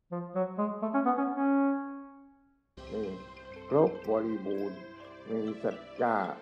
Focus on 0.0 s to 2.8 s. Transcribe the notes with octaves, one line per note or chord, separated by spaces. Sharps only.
F3
F#3
G#3
A3
C#4
B3
C#4
C#4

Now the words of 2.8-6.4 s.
นี่ครบบริบูรณ์มีสัจจะ